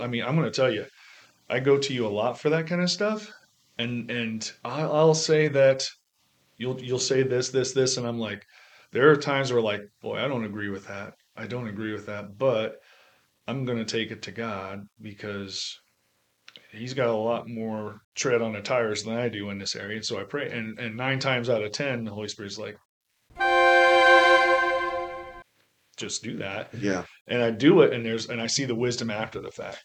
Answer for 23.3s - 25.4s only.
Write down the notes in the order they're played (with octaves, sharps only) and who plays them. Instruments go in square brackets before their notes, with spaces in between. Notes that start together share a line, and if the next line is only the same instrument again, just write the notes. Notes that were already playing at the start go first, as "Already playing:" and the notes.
[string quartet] F4 C5 [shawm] G5